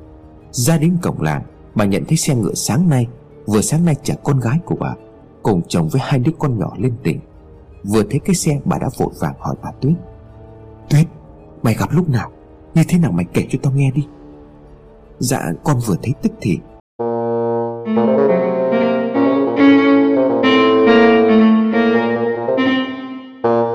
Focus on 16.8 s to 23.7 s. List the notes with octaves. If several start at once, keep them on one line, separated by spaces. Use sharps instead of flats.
A#2
A3
A#2
C3
C#3
C3 F#3
A#3
A#2 C#4
C3
C#3
A#2
A2 C#4
C3
A#2
A2 C4
A#3
A3
A2 A#3
A#2
A#2
A#2
A#2
C3
C4
A#2